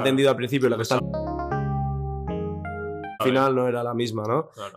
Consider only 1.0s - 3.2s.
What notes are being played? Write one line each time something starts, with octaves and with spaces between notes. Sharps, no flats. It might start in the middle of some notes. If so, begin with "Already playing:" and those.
Already playing: C#2 C#3 F3 G#3 C#4
D#4
F4
F4
C#2 C#3 G#3 G4
F2 D#3 G#3 G#4
F5
G5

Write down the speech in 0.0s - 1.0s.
Claro. atendido al principio y la que está al